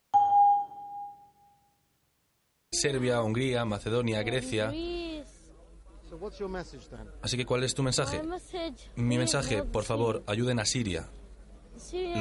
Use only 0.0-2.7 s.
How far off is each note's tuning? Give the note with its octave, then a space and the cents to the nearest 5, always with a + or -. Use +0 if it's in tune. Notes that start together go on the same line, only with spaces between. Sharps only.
G#5 -40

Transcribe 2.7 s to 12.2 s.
Serbia, Hungría, Macedonia, Grecia. Así que, ¿cuál es tu mensaje? My message, Mi please mensaje, help por favor, ayuden a Siria. Syrians,